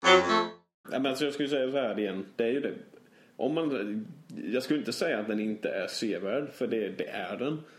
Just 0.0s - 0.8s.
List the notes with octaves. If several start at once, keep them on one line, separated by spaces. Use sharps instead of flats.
F2 F#3
F2
A3